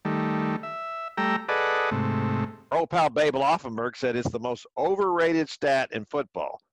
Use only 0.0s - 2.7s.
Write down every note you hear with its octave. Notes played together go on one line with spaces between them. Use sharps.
D#3 G3 A3
E5
G3 A3 G5 A#5 E6
G#4 A4 B4 D5 D#5 F#5
G#2 C3 A3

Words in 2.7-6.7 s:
old pal Babe Laufenberg said it's the most overrated stat in football.